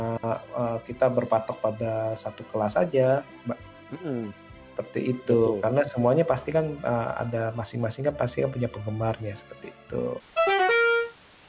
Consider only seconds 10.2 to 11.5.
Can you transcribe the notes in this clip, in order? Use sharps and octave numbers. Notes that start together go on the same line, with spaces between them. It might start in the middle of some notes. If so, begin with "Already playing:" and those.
E5
G4
F#4
A#4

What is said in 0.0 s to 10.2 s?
uh, kita berpatok pada satu kelas aja mbak. Hmm. seperti itu. Betul. karena semuanya pasti kan uh, ada masing-masing kan pasti kan punya penggemarnya seperti itu.